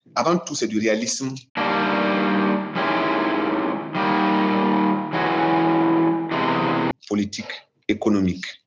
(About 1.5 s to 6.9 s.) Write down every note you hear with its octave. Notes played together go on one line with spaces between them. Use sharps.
D#3 G3 A#3 D4
D#3 G#3 C#4 E4 G4
D#3 G3 A#3
E3 G#3 C#4 F#4
E2 C3 E3 G#3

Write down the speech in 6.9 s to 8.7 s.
politique, économique.